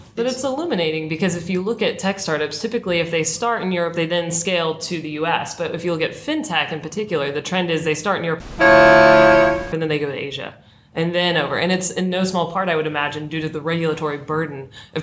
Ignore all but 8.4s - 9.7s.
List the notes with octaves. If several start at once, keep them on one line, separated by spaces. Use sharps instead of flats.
D2 F3 E4 C#5